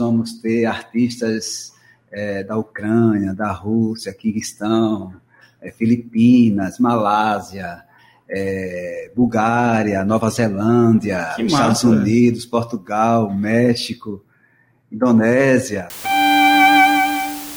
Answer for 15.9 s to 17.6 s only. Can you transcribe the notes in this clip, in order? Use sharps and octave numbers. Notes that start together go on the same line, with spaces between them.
D4 G5